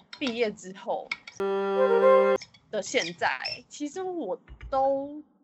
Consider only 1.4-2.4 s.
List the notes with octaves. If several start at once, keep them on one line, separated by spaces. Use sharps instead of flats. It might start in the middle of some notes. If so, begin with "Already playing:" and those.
Already playing: G3
C5
A#4
C5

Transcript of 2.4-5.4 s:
的现在，其实我都